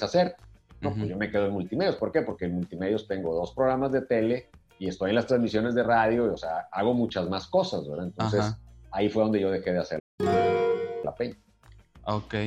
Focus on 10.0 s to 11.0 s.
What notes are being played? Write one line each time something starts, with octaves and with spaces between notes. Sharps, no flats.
F#4 G#4 A#4 B4 F5